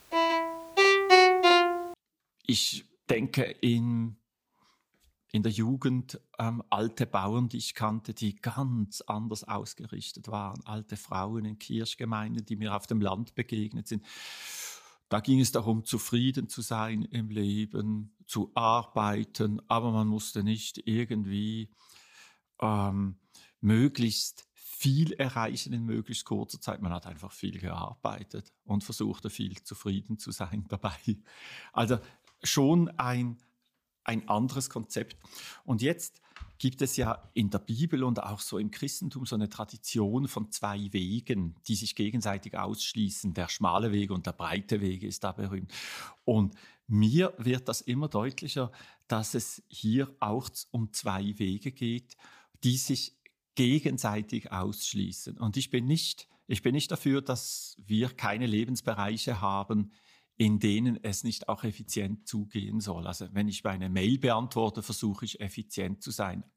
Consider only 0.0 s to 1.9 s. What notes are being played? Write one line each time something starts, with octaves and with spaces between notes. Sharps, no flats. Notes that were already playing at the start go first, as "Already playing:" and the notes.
E4
G4
F#4
F4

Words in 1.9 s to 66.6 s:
Ich denke in, in der Jugend ähm, alte Bauern, die ich kannte, die ganz anders ausgerichtet waren. Alte Frauen in Kirchgemeinden, die mir auf dem Land begegnet sind. Da ging es darum, zufrieden zu sein im Leben, zu arbeiten, aber man musste nicht irgendwie ähm, möglichst viel erreichen in möglichst kurzer Zeit. Man hat einfach viel gearbeitet und versuchte viel zufrieden zu sein dabei. Also schon ein, ein anderes Konzept. Und jetzt gibt es ja in der Bibel und auch so im Christentum so eine Tradition von zwei Wegen, die sich gegenseitig ausschließen. Der schmale Weg und der breite Weg ist da berühmt. Und mir wird das immer deutlicher, dass es hier auch um zwei Wege geht, die sich gegenseitig ausschließen. Und ich bin nicht, ich bin nicht dafür, dass wir keine Lebensbereiche haben, in denen es nicht auch effizient zugehen soll. Also wenn ich meine Mail beantworte, versuche ich effizient zu sein.